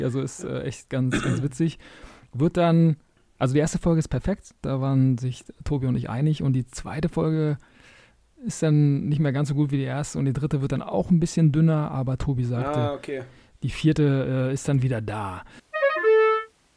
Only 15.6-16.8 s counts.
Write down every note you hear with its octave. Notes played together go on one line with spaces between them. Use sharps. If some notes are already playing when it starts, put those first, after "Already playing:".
D#5
C#5
D#5
F4
A4